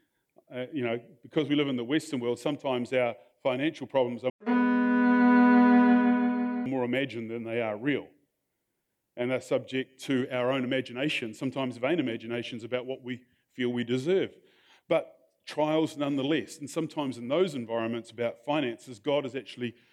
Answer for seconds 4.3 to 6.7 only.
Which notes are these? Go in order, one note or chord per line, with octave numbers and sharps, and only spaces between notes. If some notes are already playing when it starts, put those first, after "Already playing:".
G#3 B3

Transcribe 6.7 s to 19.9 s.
more imagined than they are real. And they're subject to our own imagination, sometimes vain imaginations about what we feel we deserve. But trials nonetheless. And sometimes in those environments about finances, God is actually